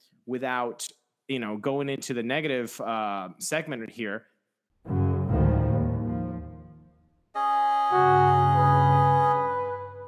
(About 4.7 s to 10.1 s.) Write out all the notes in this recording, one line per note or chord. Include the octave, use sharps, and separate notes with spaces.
F#2 C#3
G#1 D2 A2 D#3 F3 G3
D#2
F3
C#4 G#4 D#5
G2 C#3 F#4
B4